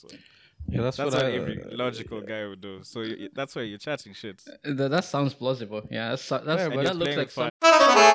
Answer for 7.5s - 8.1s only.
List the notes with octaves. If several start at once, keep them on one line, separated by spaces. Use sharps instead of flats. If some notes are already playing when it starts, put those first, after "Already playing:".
E4
D#4
C#4
B3
A3 G#4 C#5 G#5